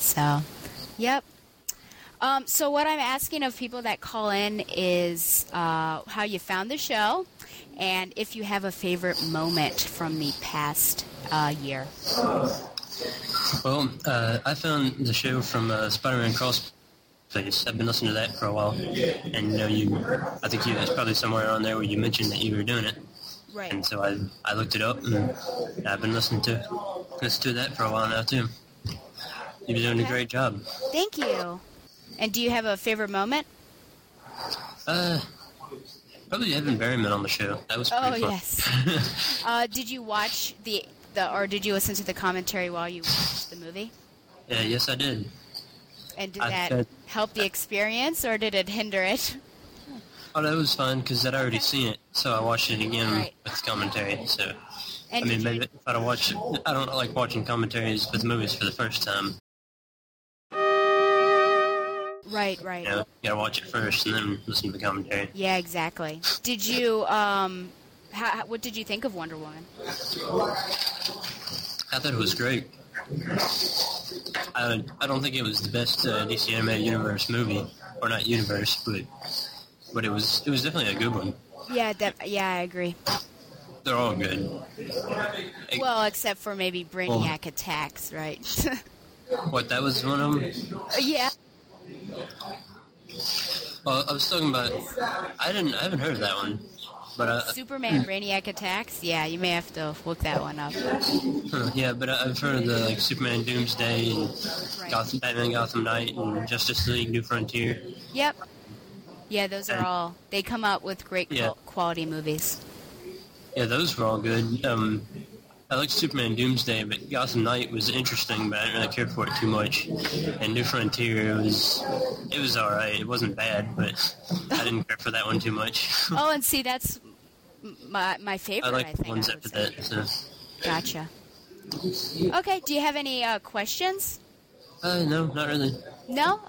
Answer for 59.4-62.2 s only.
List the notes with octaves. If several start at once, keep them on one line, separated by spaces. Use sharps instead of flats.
G4 D#5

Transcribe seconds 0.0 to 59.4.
So, yep. Um, so what I'm asking of people that call in is uh, how you found the show, and if you have a favorite moment from the past uh, year. Well, uh, I found the show from uh, Spider-Man I've been listening to that for a while, and you know, you, I think you, it's probably somewhere on there where you mentioned that you were doing it. Right. And so I, I looked it up, and I've been listening to, listening to that for a while now too. You've been doing a great job. Thank you. And do you have a favorite moment? Uh, probably Evan Berryman on the show. That was pretty Oh fun. yes. uh, did you watch the the or did you listen to the commentary while you watched the movie? yeah, yes, I did. And did I that said- help the experience or did it hinder it? Oh, that was fun because I'd already seen it, so I watched it again Right. with commentary. So, And I mean, maybe if I'd watched I don't like watching commentaries with movies for the first time.